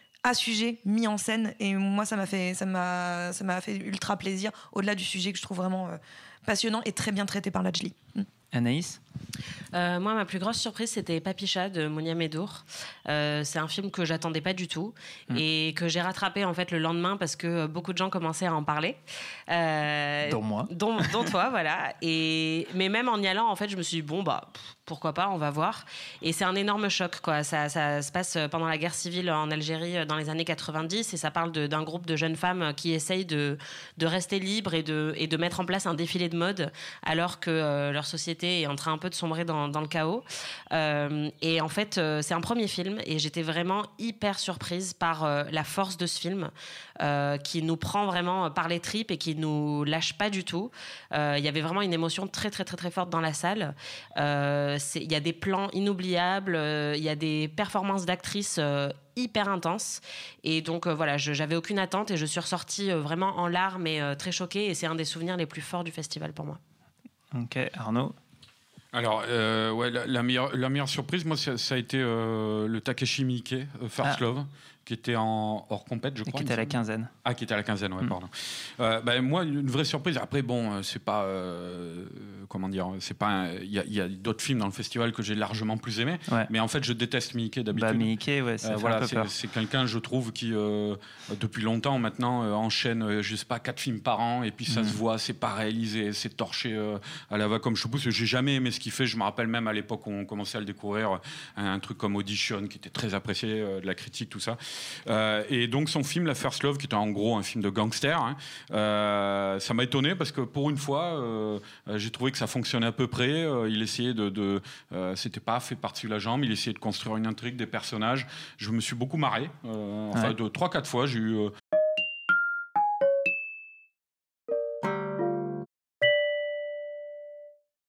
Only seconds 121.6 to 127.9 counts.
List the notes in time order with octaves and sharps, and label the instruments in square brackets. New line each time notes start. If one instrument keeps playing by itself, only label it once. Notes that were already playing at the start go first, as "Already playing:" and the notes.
[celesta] D#5
F7
F6
G#5
C#5
E7
A#4 D5
[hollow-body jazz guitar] D2 G3 [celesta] A#5 C6 E6
[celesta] F4 A4 F5
D5 B6 F#7